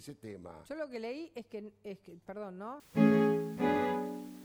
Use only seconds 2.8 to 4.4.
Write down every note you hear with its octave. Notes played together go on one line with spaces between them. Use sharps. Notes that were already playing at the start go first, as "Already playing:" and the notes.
E3 A3 C#4 G#4
F#3 B3 D4 G#4 B4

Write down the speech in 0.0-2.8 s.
ese tema. Yo lo que leí es que, es que perdón, ¿no?